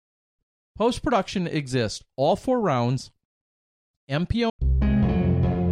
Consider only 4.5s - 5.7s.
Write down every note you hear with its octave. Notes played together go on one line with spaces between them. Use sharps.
C2
C3 G#3
F2
F#3
C3
F2